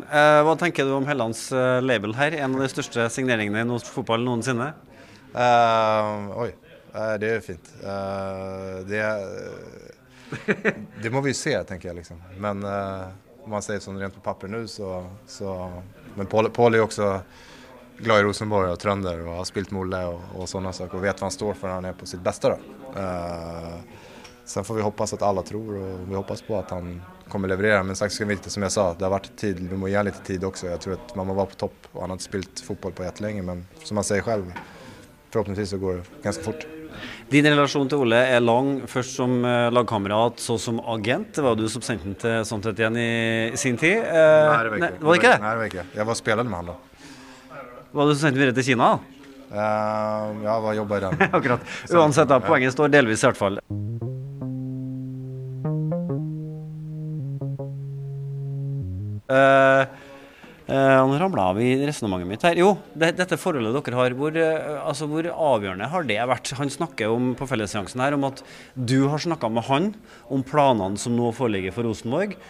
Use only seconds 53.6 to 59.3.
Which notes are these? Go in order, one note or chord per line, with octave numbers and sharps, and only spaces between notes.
G#2
A#2
A#2
C3
C#3
C3
D#3
F3
C#3
D#3
C3
C#3
C#3
C#3
F#2
G#2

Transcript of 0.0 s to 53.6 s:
Eh, hva tenker du om Hellands eh, label her? En av de største signeringene i norsk fotball noensinne? Uh, oi, uh, det er fint. Uh, det, det må vi jo se, tenker jeg. liksom. Men om man sier sånn rent på papir nå, så, så, Men Pål er jo også glad i Rosenborg og trønder og har spilt med og, og sånne saker og vet hva han står for når han er på sitt beste. da. Sen får vi hoppas at alle tror og vi hoppas på at han kommer leverere. Men sagt ska vi inte, som jeg sa, det har vært tid, vi må ge litt tid også. Jeg tror at man må være på topp Og han har ikke spilt fotball på lenge, Men som han sier selv, forhåpentligvis så går det ganske fort. Din relasjon til Ole er lang, først som uh, lagkamerat, så som agent. Det var du som sendte han til Sånt igjen i sin tid. Eh, nei, det var ikke nei, var det. Ikke det? Nei, det var ikke Jeg var spiller med han da. Var du som sendte videre til Kina? Uh, ja, hva jobber jeg med? Akkurat. Uansett, da, poenget står delvis i hvert fall.